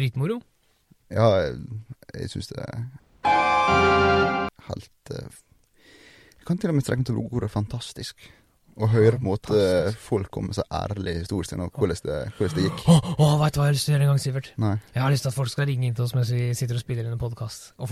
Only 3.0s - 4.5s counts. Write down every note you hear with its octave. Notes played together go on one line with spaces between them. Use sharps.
C5 D5 F5 F#5 G#5 D6
F2 C#3 G3 F5